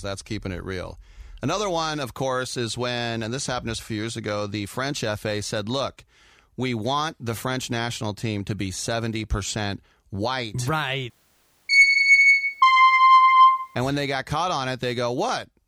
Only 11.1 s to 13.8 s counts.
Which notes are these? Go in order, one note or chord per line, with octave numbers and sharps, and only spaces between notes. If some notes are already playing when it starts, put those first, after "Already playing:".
C#7
C6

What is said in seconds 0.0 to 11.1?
That's keeping it real. Another one, of course, is when, and this happened just a few years ago, the French FA said, "Look, we want the French national team to be 70 percent white." Right.